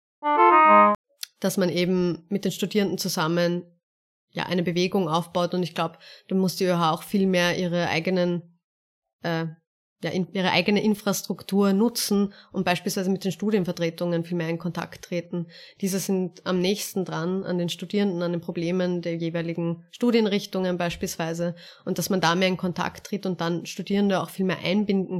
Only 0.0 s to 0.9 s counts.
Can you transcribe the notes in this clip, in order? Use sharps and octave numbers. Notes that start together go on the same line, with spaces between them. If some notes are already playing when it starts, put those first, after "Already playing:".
D4
F4 A4
D#4
G#3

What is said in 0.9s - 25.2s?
dass man eben mit den Studierenden zusammen ja eine Bewegung aufbaut. Und ich glaube, da muss die ÖH auch viel mehr ihre eigenen äh, ja, in, ihre eigene Infrastruktur nutzen und beispielsweise mit den Studienvertretungen viel mehr in Kontakt treten. Diese sind am nächsten dran an den Studierenden, an den Problemen der jeweiligen Studienrichtungen beispielsweise und dass man da mehr in Kontakt tritt und dann Studierende auch viel mehr einbinden